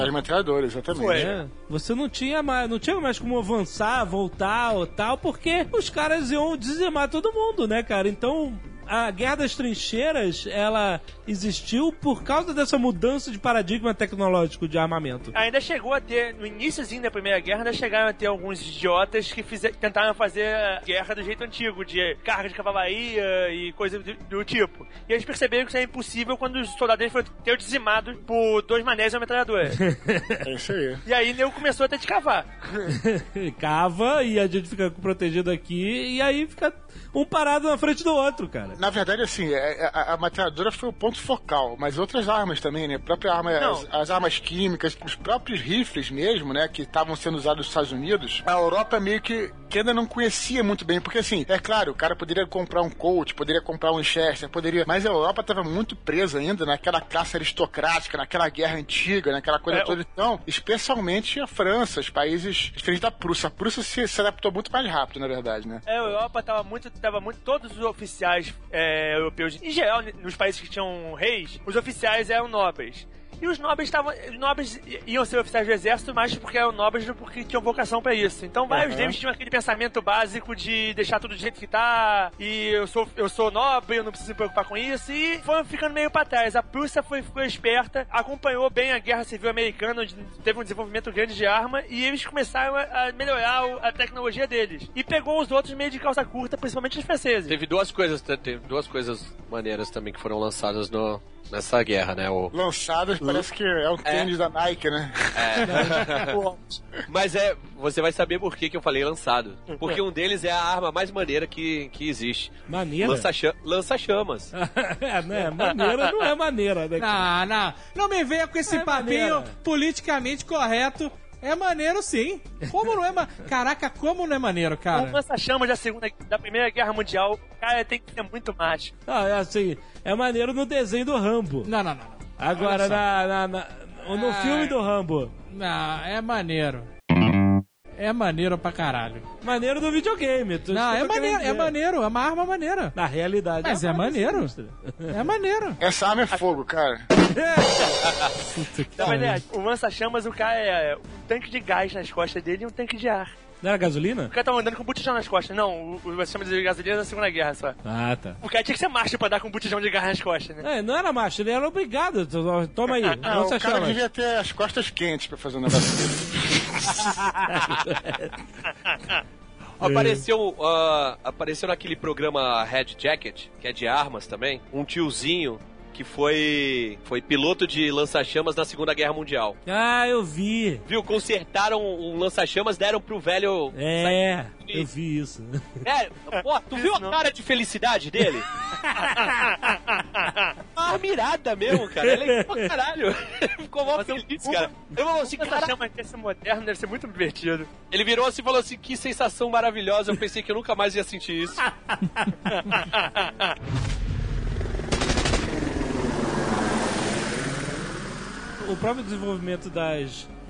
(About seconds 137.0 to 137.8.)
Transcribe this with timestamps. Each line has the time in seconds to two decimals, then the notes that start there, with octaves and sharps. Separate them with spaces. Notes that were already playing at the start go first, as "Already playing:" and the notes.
137.10 E2
137.16 F2
137.22 A2
137.27 E2
137.33 G2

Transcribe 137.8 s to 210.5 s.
É maneiro pra caralho. Maneiro do videogame. tu- Não, é maneiro, é maneiro, é uma arma maneira. Na realidade. Mas é arma maneiro. É maneiro. Essa arma é fogo, cara. Puta que Na pariu. verdade, o lança-chamas, o cara é um tanque de gás nas costas dele e um tanque de ar. Não era gasolina? O cara tava andando com um botijão nas costas. Não, o, lança-chamas de gasolina é na Segunda Guerra só. Ah, tá. O cara tinha que ser macho pra dar com um botijão de gás nas costas, né? É, não era macho, ele era obrigado. Toma aí, Ah, o cara chamas. devia ter as costas quentes pra fazer um negócio dele. Apareceu, ah, apareceu naquele programa Red Jacket, que é de armas também, um tiozinho que foi foi piloto de lança-chamas na Segunda Guerra Mundial. Ah, eu vi. Viu? Consertaram um lança-chamas, deram pro velho. É, eu vi isso. É, pô, tu viu a cara de felicidade dele? Uma mirada mesmo, cara. Ele é pra caralho. Ficou mó feliz, cara. Eu falou assim, cara, lança-chamas desse moderno deve ser muito divertido. ele virou assim e falou assim: que sensação maravilhosa. Eu pensei que eu nunca mais ia sentir isso. o próprio desenvolvimento das